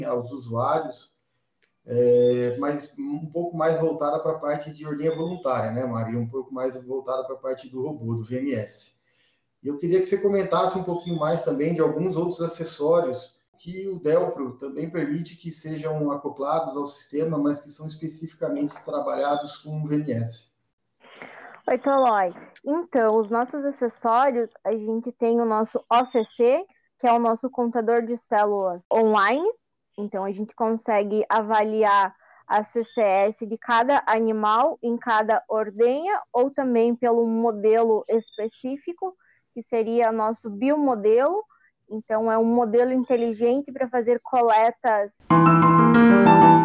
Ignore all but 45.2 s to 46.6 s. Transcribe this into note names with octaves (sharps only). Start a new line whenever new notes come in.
E3 C6
E3 E6
E3 C6
A#3
A#3
G3
E3 A5
E3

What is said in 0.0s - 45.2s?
aos usuários, é, mas um pouco mais voltada para a parte de ordenha voluntária, né, Maria? Um pouco mais voltada para a parte do robô, do VMS. Eu queria que você comentasse um pouquinho mais também de alguns outros acessórios que o Delpro também permite que sejam acoplados ao sistema, mas que são especificamente trabalhados com o VMS. Oi, Tolói. Então, os nossos acessórios, a gente tem o nosso OCC, que é o nosso contador de células online, então, a gente consegue avaliar a CCS de cada animal em cada ordenha, ou também pelo modelo específico, que seria nosso biomodelo. Então, é um modelo inteligente para fazer coletas